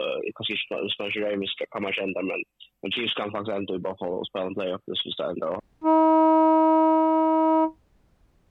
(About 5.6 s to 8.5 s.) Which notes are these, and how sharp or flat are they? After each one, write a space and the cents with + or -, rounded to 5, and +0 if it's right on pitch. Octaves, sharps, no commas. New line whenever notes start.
D#4 +40